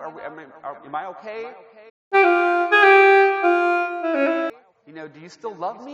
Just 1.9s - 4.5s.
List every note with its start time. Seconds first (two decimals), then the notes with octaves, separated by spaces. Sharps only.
2.14 G4
2.23 F4
2.72 G#4
2.83 G4
3.43 F4
4.03 E4
4.15 C#4
4.27 E4